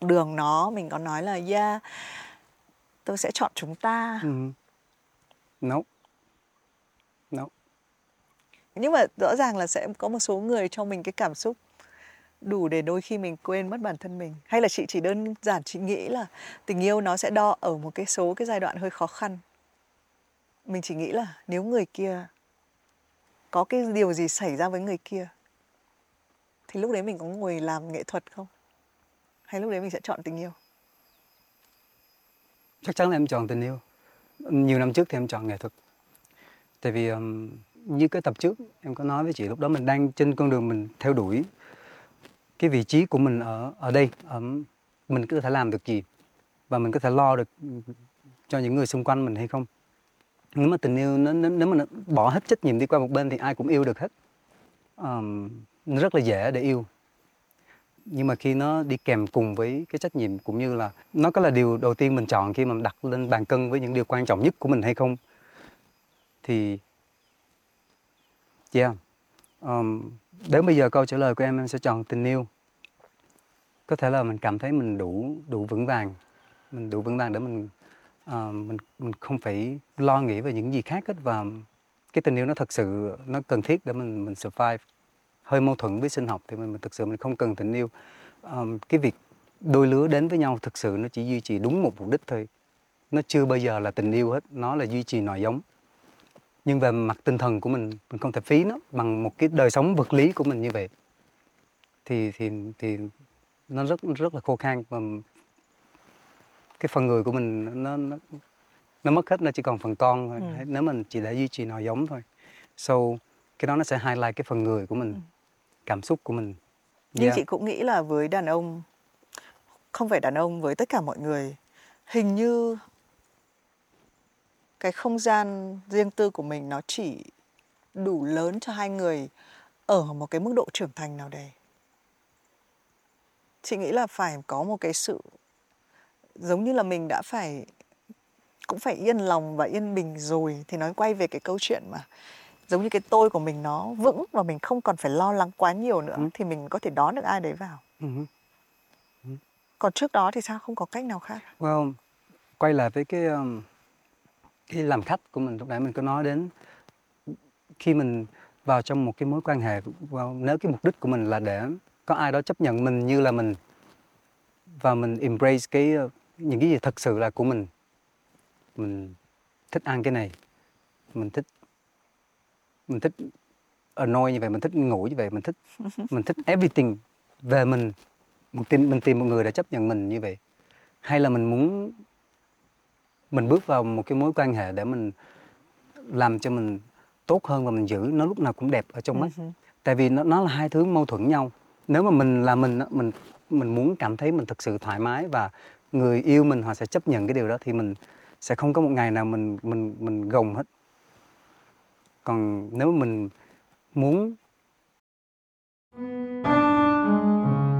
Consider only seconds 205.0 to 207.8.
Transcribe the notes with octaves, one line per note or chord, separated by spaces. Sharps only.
B3
D4
G#3
C#3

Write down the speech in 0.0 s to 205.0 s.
đường nó mình có nói là yeah tôi sẽ chọn chúng ta Ừ. No. No. nhưng mà rõ ràng là sẽ có một số người cho mình cái cảm xúc đủ để đôi khi mình quên mất bản thân mình hay là chị chỉ đơn giản chị nghĩ là tình yêu nó sẽ đo ở một cái số cái giai đoạn hơi khó khăn mình chỉ nghĩ là nếu người kia có cái điều gì xảy ra với người kia thì lúc đấy mình có ngồi làm nghệ thuật không hay lúc đấy mình sẽ chọn tình yêu Chắc chắn là em chọn tình yêu. Nhiều năm trước thì em chọn nghệ thuật. Tại vì um, như cái tập trước em có nói với chị lúc đó mình đang trên con đường mình theo đuổi cái vị trí của mình ở ở đây, um, mình có thể làm được gì và mình có thể lo được cho những người xung quanh mình hay không. Nếu mà tình yêu nó nếu, nếu mà nó bỏ hết trách nhiệm đi qua một bên thì ai cũng yêu được hết. Um, nó rất là dễ để yêu. Nhưng mà khi nó đi kèm cùng với cái trách nhiệm cũng như là nó có là điều đầu tiên mình chọn khi mà đặt lên bàn cân với những điều quan trọng nhất của mình hay không? Thì yeah. Um, đến bây giờ câu trả lời của em em sẽ chọn tình yêu. Có thể là mình cảm thấy mình đủ đủ vững vàng. Mình đủ vững vàng để mình ờ, mình mình không phải lo nghĩ về những gì khác hết và cái tình yêu nó thật sự nó cần thiết để mình mình survive. Hơi mâu thuẫn với sinh học thì mình, mình thực sự mình không cần tình yêu. Ờm, cái việc đôi lứa đến với nhau thực sự nó chỉ duy trì đúng một mục đích thôi. Nó chưa bao giờ là tình yêu hết nó là duy trì nòi giống. Nhưng về mặt tinh thần của mình mình không thể phí nó bằng một cái đời sống vật lý của mình như vậy. Thì thì thì nó rất rất là khô khan và cái phần người của mình nó nó nó mất hết nó chỉ còn phần con thôi Ừ. nếu mình chỉ để duy trì nòi giống thôi so cái đó nó sẽ highlight cái phần người của mình Ừ. cảm xúc của mình nhưng Yeah. chị cũng nghĩ là với đàn ông không phải đàn ông với tất cả mọi người hình như cái không gian riêng tư của mình nó chỉ đủ lớn cho hai người ở một cái mức độ trưởng thành nào đấy chị nghĩ là phải có một cái sự giống như là mình đã phải cũng phải yên lòng và yên bình rồi thì nói quay về cái câu chuyện mà giống như cái tôi của mình nó vững và mình không còn phải lo lắng quá nhiều nữa ừ. thì mình có thể đón được ai đấy vào ừ. Ừ. còn trước đó thì sao không có cách nào khác well quay lại với cái um, cái làm khách của mình lúc nãy mình có nói đến khi mình vào trong một cái mối quan hệ well, nếu cái mục đích của mình là để có ai đó chấp nhận mình như là mình và mình embrace cái uh, những cái gì thật sự là của mình. Mình thích ăn cái này. Mình thích mình thích annoy như vậy mình thích ngủ như vậy mình thích mình thích everything về mình. Mình tìm mình tìm một người để chấp nhận mình như vậy. Hay là mình muốn mình bước vào một cái mối quan hệ để mình làm cho mình tốt hơn và mình giữ nó lúc nào cũng đẹp ở trong mắt. Uh-huh. tại vì nó nó là hai thứ mâu thuẫn nhau. Nếu mà mình là mình mình mình muốn cảm thấy mình thực sự thoải mái và người yêu mình họ sẽ chấp nhận cái điều đó thì mình sẽ không có một ngày nào mình mình mình gồng hết còn nếu mình muốn